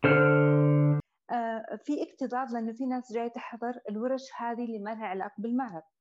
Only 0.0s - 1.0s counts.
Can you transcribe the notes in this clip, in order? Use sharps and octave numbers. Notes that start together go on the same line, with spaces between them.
D3 C5 F6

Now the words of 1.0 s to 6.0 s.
آه، في اكتظاظ لأنه في ناس جاية تحضر الورش هذه اللي ما لها علاقة بالمعرض.